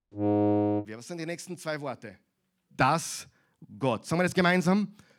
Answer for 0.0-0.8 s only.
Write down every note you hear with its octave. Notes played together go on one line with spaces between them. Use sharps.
G#2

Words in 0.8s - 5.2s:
wir. Was sind die nächsten zwei Worte? Das Gott. Sagen wir das gemeinsam?